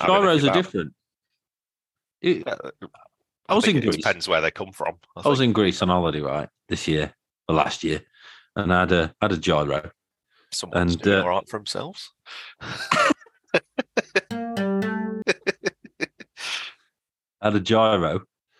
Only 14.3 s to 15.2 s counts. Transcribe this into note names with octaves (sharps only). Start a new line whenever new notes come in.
A#3
G3
A3